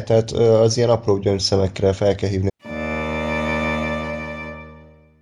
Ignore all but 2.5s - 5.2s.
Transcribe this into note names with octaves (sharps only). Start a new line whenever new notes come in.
D#2 D5